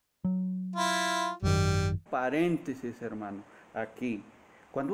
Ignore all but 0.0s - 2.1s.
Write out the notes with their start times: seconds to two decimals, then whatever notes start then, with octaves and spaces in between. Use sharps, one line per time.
0.24 F#3
0.75 E4 F4
1.42 G#1 F#2 D#3 G3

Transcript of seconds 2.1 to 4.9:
paréntesis, hermano, aquí. Cuando